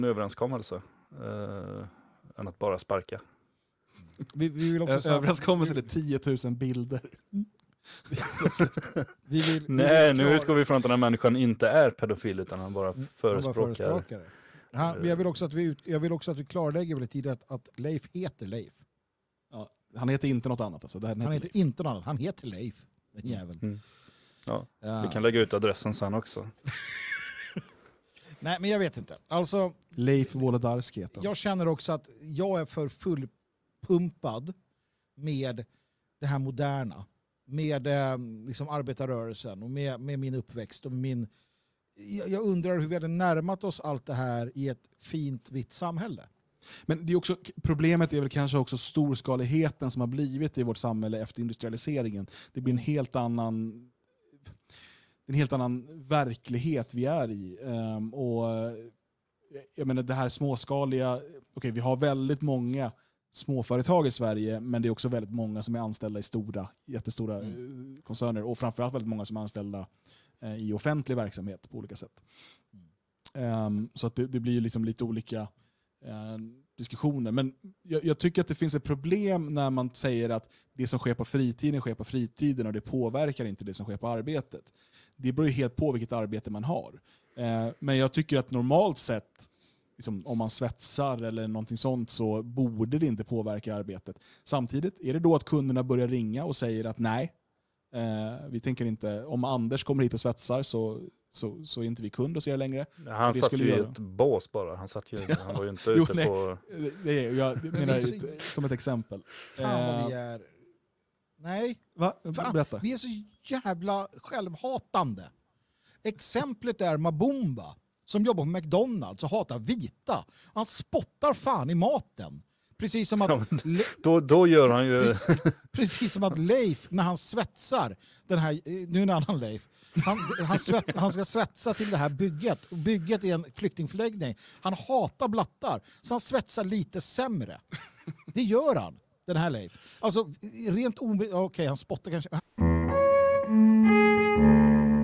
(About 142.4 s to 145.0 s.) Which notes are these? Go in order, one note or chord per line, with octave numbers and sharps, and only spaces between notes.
E2
C#5
A3
G#4
D2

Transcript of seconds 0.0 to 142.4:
överenskommelse eh, än att bara sparka. Vi, vi vill också Ö- säga- Överenskommelsen är 10 000 bilder. vi vill, vi Nej, vill nu utgår vi från att den här människan inte är pedofil utan han bara Han var förespråkar. Han, jag, vill också att vi, ut- jag vill också att vi klarlägger väldigt tidigt att, att Leif heter Leif. Ja, han heter inte något annat. Alltså. Det här Han heter Leif. inte något annat, han heter Leif. Den jäveln. Mm. Ja, Ja. vi kan lägga ut adressen sen också. Nej men jag vet inte. Alltså Leif Wolodarski heter han. jag känner också att jag är för fullpumpad med det här moderna. Med eh, liksom arbetarrörelsen och med, med min uppväxt och min... Jag, undrar hur vi hade närmat oss allt det här i ett fint vitt samhälle. Men det är också, problemet är väl kanske också storskaligheten som har blivit i vårt samhälle efter industrialiseringen. Det blir en helt annan en helt annan verklighet vi är i. Ehm, och jag menar det här småskaliga, okej vi har väldigt många småföretag i Sverige, men det är också väldigt många som är anställda i stora, jättestora eh, koncerner och framförallt väldigt många som är anställda Eh, i offentlig verksamhet på olika sätt. Um, så att det, det blir liksom lite olika uh, diskussioner. Men jag, jag tycker att det finns ett problem när man säger att det som sker på fritiden sker på fritiden och det påverkar inte det som sker på arbetet. Det beror ju helt på vilket arbete man har. Uh, men jag tycker att normalt sett, liksom, om man svetsar eller någonting sånt, så borde det inte påverka arbetet. Samtidigt, är det då att kunderna börjar ringa och säger att nej, eh, vi tänker inte, om Anders kommer hit och svetsar så, så, så är inte vi kund hos er längre. Han Det satt skulle ju i ett bås bara. Han, satt ju, han var ju inte Jo, ute nej. på... Det är, jag menar ett- som ett exempel. Fan vad vi Eh, är... Nej, va? Fan, Berätta. vi är så jävla självhatande. Exemplet är Mabumba som jobbar på McDonalds och hatar vita. Han spottar fan i maten. Precis som Ja, att, Le- Då, då gör han ju... precis, precis som att Leif, när han svetsar, den här, nu är det en annan Leif, han, han, svett, han ska svetsa till det här bygget. Bygget är en flyktingförläggning. Han hatar blattar, så han svetsar lite sämre. Det gör han, den här Leif. Alltså rent omedvetet, okej han spottar kanske, men